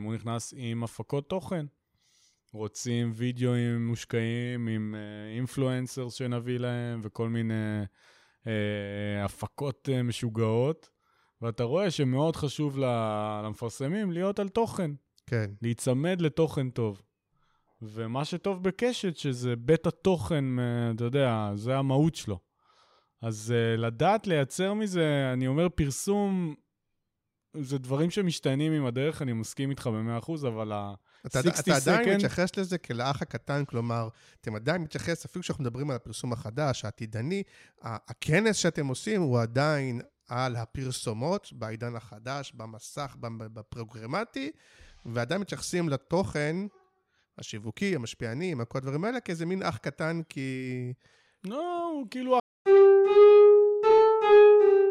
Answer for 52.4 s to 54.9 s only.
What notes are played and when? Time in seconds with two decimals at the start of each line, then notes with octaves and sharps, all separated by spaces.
52.67 G4
53.06 G#4
53.84 A4
54.22 G#4
54.60 G4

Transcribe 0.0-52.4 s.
הוא נכנס עם הפקות תוכן. רוצים וידאוים מושקעים עם אינפלואנסר שנביא להם וכל מיני אה, הפקות אה, משוגעות, ואתה רואה שמאוד חשוב למפרסמים להיות על תוכן, כן, להיצמד לתוכן טוב. ומה שטוב בקשת, שזה בית התוכן, אה, אתה יודע, זה המהות שלו. אז אה, לדעת לייצר מזה, אני אומר פרסום, זה דברים שמשתנים עם הדרך, אני מסכים איתך ב-100%, אבל ה... אתה, 60 אתה עדיין second- מתייחס לזה כאח הקטן, כלומר, אתם עדיין מתייחס, אפילו כשאנחנו מדברים על הפרסום החדש, העתידני, הכנס שאתם עושים הוא עדיין על הפרסומות בעידן החדש, במסך, במ- בפרוגרמטי, ועדיין מתייחסים לתוכן השיווקי, המשפיעני, עם כל הדברים האלה, כאיזה מין אח קטן, כי... לא, הוא כאילו